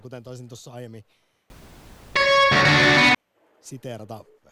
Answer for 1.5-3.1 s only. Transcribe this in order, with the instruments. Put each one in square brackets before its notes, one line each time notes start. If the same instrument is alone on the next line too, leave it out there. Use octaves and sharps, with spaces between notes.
[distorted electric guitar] C#5
D2
D4 F#4
B3